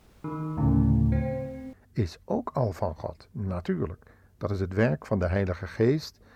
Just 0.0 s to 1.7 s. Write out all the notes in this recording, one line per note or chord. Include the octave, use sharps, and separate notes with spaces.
D#3
D2 A2 C#3
C4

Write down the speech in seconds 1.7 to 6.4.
is ook al van God, natuurlijk. Dat is het werk van de Heilige Geest,